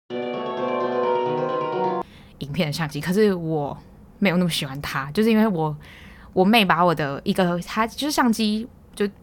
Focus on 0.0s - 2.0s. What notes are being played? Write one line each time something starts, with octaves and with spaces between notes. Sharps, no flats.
B2 D5
D5
A3 C#5
C#5
B2 C5
D5
B2 C5
B4
B3 A#4
A#4
D#3 B4
C5
D#3 B4
A#4
F#3 B4
F4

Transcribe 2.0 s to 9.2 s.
影片的相机，可是我。没有那么喜欢它，就是因为我我妹把我的一个，它就是相机，就